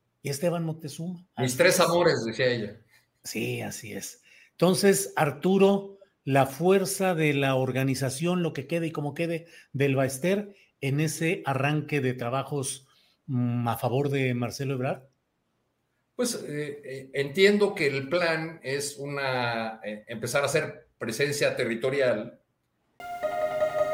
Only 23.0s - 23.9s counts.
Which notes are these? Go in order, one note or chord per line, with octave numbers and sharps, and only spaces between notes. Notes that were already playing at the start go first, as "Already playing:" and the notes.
Already playing: F5
D#5
F5
D#5
F5
D#5
F5
D#5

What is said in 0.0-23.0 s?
y Esteban Moctezuma. Mis tres amores, decía ella. Sí, así es. Entonces, Arturo, la fuerza de la organización, lo que quede y como quede del Baester en ese arranque de trabajos mm, a favor de Marcelo Ebrard? Pues eh, eh, entiendo que el plan es una eh, empezar a hacer presencia territorial